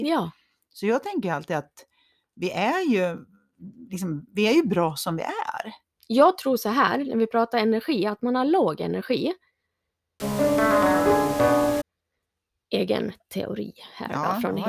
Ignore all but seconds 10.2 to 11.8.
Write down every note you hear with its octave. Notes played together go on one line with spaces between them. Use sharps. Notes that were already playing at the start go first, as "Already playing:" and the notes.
Already playing: C#3 G#3
D4
A3
G#3 D4
F#3
E3
D3 G#4
B2 D4